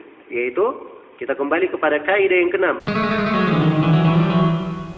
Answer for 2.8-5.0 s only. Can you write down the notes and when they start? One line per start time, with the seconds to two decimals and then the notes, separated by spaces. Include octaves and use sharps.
2.88 G#3
2.95 A3
3.03 G#3
3.11 A3
3.18 G#3
3.26 A3
3.34 F#3 G#3
3.47 F3
3.51 D3 E3
3.61 D#3
3.72 D#3
3.82 D3 E3
3.93 E3 F#3
4.05 E3 F#3
4.14 F3 G3
4.30 E3 F#3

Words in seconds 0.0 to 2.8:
yaitu kita kembali kepada kaidah yang keenam.